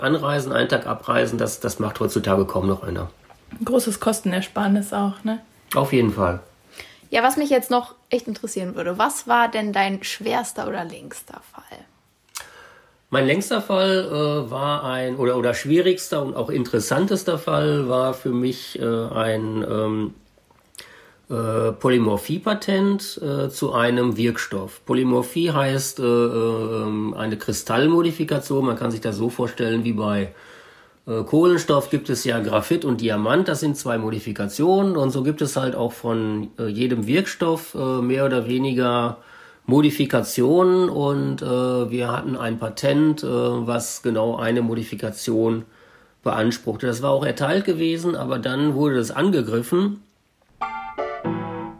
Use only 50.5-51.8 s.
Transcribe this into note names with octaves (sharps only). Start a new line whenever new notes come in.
G5 A5 D6 F6 C7
F#4 A4 D5 E5 F5
A2 E3 F#3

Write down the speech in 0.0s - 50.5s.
anreisen, einen Tag abreisen. Das, das macht heutzutage kaum noch einer. Großes Kostenersparnis auch, ne? Auf jeden Fall. Ja, was mich jetzt noch echt interessieren würde, was war denn dein schwerster oder längster Fall? Mein längster Fall äh, war ein, oder, oder schwierigster und auch interessantester Fall war für mich äh, ein ähm, äh, Polymorphie-Patent äh, zu einem Wirkstoff. Polymorphie heißt äh, äh, eine Kristallmodifikation, man kann sich das so vorstellen wie bei äh, Kohlenstoff gibt es ja Graphit und Diamant, das sind zwei Modifikationen. Und so gibt es halt auch von äh, jedem Wirkstoff mehr oder weniger Modifikationen. Und wir hatten ein Patent, was genau eine Modifikation beanspruchte. Das war auch erteilt gewesen, aber dann wurde es angegriffen